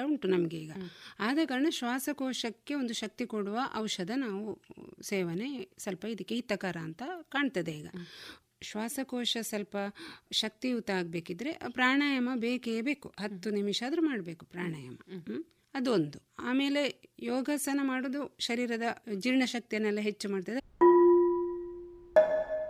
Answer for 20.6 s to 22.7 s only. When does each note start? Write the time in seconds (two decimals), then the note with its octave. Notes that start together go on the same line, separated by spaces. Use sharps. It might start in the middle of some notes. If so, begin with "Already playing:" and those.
20.81 F4
22.16 D#5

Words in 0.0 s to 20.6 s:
ಉಂಟು ನಮಗೆ ಈಗ. ಆದ ಕಾರಣ ಶ್ವಾಸಕೋಶಕ್ಕೆ ಒಂದು ಶಕ್ತಿ ಕೊಡುವ ಔಷಧ ನಾವು ಸೇವನೆ ಸ್ವಲ್ಪ ಇದಕ್ಕೆ ಹಿತಕರ ಅಂತ ಕಾಣ್ತದೆ ಈಗ. ಶ್ವಾಸಕೋಶ ಸ್ವಲ್ಪ ಶಕ್ತಿಯುತ ಆಗಬೇಕಿದ್ರೆ ಪ್ರಾಣಾಯಾಮ ಬೇಕೇ ಬೇಕು. ಹತ್ತು ನಿಮಿಷ ಆದರೂ ಮಾಡಬೇಕು ಪ್ರಾಣಾಯಾಮ? ಅದೊಂದು. ಆಮೇಲೆ ಯೋಗಾಸನ ಮಾಡೋದು ಶರೀರದ ಜೀರ್ಣಶಕ್ತಿಯನ್ನೆಲ್ಲ ಹೆಚ್ಚು ಮಾಡ್ತದೆ.